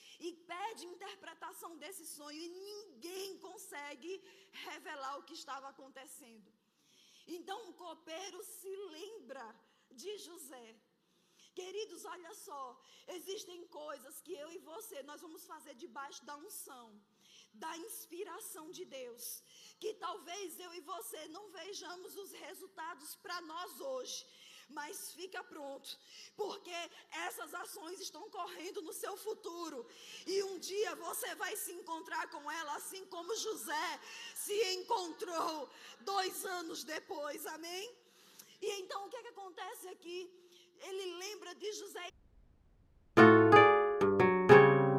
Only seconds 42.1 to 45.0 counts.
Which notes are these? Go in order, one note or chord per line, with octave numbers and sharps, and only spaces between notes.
A2 F4 F#4 A4
G#4 D5
G2
F#3
C#3 G3 C4 C#5